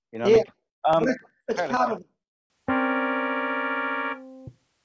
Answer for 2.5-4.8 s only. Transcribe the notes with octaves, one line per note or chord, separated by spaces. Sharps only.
C4 C#4 A#4 C5 D5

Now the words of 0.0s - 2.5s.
You know what I Yeah, mean? Um, it's apparently part of